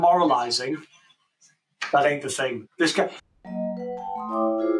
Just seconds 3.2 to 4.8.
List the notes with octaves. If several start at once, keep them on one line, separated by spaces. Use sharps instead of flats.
F#3 A#3 D#5
B4 F#5
F#5 G5 A5
A3 C6 D#6
E4 C#5 E5 G5 D6
E4 F4 G#4 C5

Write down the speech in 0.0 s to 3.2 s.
moralising, that ain't the thing. This guy.